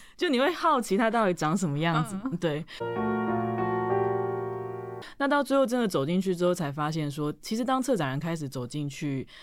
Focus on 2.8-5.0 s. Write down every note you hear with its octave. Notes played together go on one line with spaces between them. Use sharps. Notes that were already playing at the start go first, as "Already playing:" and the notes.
Already playing: A#2 F3 A#4
A3 F#4
A#2 F4
F3 F#4
A#2 G4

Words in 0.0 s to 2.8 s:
就你会好奇它到底长什么样子。对，